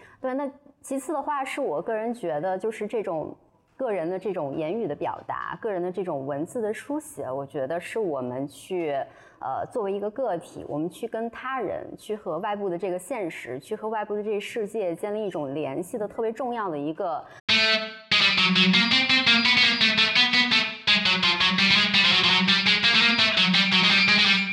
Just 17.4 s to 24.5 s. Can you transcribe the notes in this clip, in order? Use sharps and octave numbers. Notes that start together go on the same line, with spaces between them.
A3
G#3
G3
F#3
F#3
A#3
C4
C4
A#3
B3
B3
A#3
A3
A3
B3
B3
A3
G#3
F#3
F3
F#3
G3
G3
G#3
G3
F3
F#3
F3
F#3
G3
G#3
A#3
A3
A#3
A3
F#3
G3
F#3
G#3
G3
G#3
G#3
G3